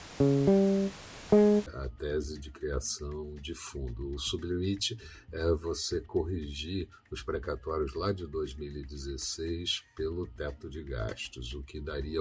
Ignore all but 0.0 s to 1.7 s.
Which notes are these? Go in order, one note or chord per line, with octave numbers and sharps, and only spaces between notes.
C#3
G3
G#3